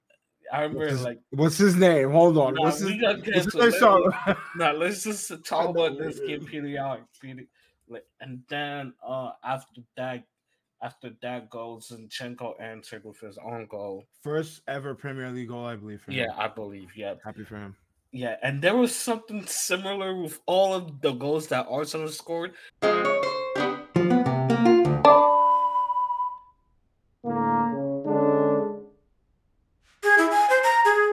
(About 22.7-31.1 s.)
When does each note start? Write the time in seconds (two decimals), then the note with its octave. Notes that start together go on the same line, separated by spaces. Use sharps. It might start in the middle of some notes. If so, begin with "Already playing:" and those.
22.82 F3 G#3 C4
23.05 C#5
23.23 C5
23.55 B3 D4 G4
23.96 F3
24.10 B3
24.26 C3
24.50 A#3
24.65 F4
24.85 D2
25.05 D4 B5
27.25 A2 D3 A#3
27.72 C#3
28.06 D3 G#3 C#4 D4
30.03 G#4
30.18 E4
30.31 G#5
30.50 C5
30.64 A#5
30.85 G#4